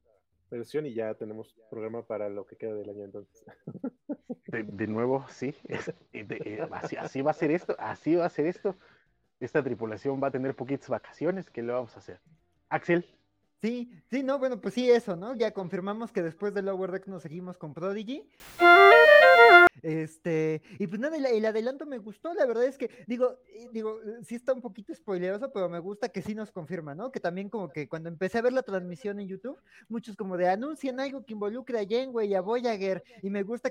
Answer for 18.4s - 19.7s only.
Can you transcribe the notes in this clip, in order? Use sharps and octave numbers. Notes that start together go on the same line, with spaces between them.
F4 F5
G4
A#4 D#5
D5
C5 F5
A#4
F4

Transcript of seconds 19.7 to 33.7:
Este, y pues nada, el, el adelanto me gustó, la verdad es que, digo, eh, digo, eh, sí está un poquito spoileroso, pero me gusta que sí nos confirma, ¿no? Que también como que cuando empecé a ver la transmisión en YouTube, muchos como de anuncian algo que involucre a Janeway y a Voyager, y me gusta